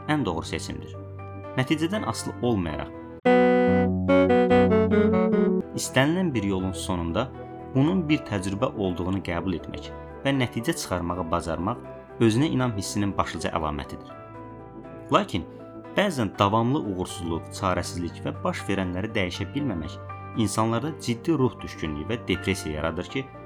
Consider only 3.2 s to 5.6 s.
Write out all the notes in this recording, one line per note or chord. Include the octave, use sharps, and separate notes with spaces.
F#3 B3
F#2
F#3 C#4
B3
F#2 B3
A3
G#3 A3
F#3
F#3 G#3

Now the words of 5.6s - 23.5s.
İstənilən bir yolun sonunda bunun bir təcrübə olduğunu qəbul etmək və nəticə çıxarmağı bacarmaq özünə inam hissinin başlıca əlamətidir. Lakin bəzən davamlı uğursuzluq, çarəsizlik və baş verənləri dəyişə bilməmək insanlarda ciddi ruh düşkünlüyü və depressiya yaradır ki,